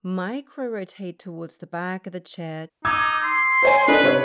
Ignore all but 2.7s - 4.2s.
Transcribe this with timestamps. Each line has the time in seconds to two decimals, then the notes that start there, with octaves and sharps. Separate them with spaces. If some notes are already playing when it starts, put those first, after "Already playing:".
2.85 D#4 D6 E6 G#6
3.23 C6
3.62 C5 C#5 G#5
3.88 D4 D#4 A4 B4
4.03 C3 C#5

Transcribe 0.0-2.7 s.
micro rotate towards the back of the chair